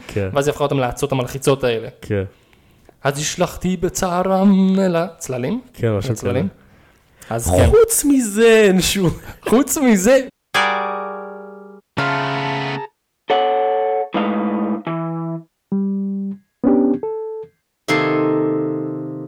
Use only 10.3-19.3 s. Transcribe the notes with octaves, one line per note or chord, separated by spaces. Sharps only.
G3 F#4 G#4 A#4 D5
C#3 A3 B3 F4 G#4 A5 A#5
A4 C#5 F#5
A2 G#3 D#4 B4 F5
E3
G3
B3 C#4 D4 G4
A4
C3 D#3 A#3 A4 G#5 C6